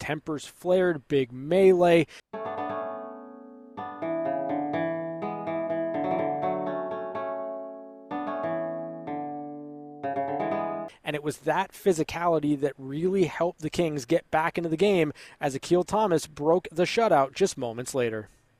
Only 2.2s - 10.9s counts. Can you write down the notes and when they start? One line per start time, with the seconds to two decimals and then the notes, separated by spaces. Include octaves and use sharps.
2.33 A3 C#4
2.45 B3 D4
2.57 B3 D4
2.69 A3 C#4
3.77 B3 D4
4.02 E3
4.25 C#3
4.49 D3
4.73 E3
5.22 G#3 B3
5.47 E3
5.70 E3
5.94 D3
6.04 F#3
6.11 E3
6.19 D3
6.42 F#3 A3
6.66 A3 C#4
6.91 A3 C#4
7.15 A3 C#4
8.11 B3 D4
8.27 A3 C#4
8.43 E3
9.07 D3
10.03 C#3
10.16 C#3
10.28 D3
10.40 E3 G#3
10.51 G#3 B3